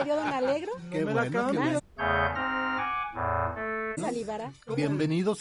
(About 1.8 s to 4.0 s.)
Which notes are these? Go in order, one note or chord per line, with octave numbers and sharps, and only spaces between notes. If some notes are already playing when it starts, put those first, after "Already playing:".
E2 C#3 A3 G#4 C#5 G6
G#2 C4 F6 A#6
F#5 G#5 D6
E2 A2
A3 A4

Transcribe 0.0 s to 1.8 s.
dio Don Alegro. Qué la bueno, qué bueno.